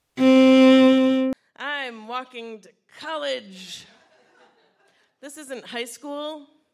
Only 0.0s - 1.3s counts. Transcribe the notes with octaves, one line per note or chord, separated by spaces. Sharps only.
C4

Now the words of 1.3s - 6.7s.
I'm walking to college. This isn't high school.